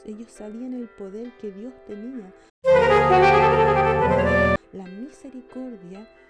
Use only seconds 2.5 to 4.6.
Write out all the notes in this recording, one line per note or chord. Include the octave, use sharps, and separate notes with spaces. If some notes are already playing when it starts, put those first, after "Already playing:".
D#2 D3 F3 C5
B4
A#4
G#4
F#4
G4
G#4
A4
A#4
A4
G#4
G4
A4
E2 B2 F#3 A#3 B4
C5
C#5
D5